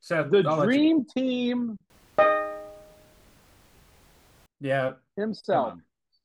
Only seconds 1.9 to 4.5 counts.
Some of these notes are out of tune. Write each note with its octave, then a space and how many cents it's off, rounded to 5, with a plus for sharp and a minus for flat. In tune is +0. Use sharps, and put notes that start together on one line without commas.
D#5 -15 G5 +25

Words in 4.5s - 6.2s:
Yeah. Himself